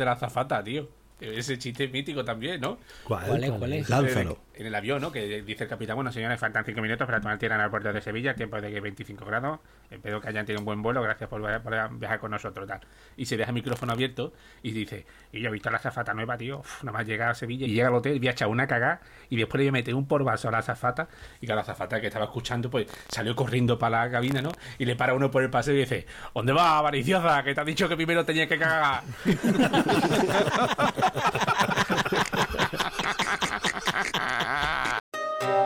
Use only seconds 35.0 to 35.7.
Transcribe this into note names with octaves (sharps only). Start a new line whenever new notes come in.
D#5
C3 E3 G3